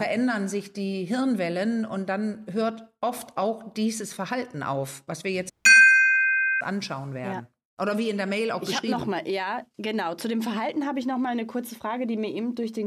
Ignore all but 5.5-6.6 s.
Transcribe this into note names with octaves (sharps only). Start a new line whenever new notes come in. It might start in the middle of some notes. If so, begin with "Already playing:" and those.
G6 C7 D#7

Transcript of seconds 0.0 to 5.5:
verändern sich die Hirnwellen und dann hört oft auch dieses Verhalten auf, was wir jetzt